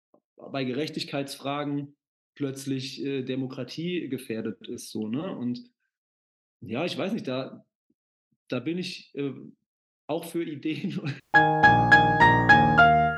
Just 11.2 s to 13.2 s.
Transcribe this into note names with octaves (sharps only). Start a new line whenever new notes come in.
D#3 G#5 G#6
A#1 G#5 G#6
D#3 G#5 G#6
A#1 A#5 A#6
D#2 G#5 G#6
D#2 F5 F6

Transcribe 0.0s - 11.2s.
bei Gerechtigkeitsfragen plötzlich äh, Demokratie gefährdet ist, so, ne? Und ja, ich weiß nicht, da, da bin ich äh, auch für Ideen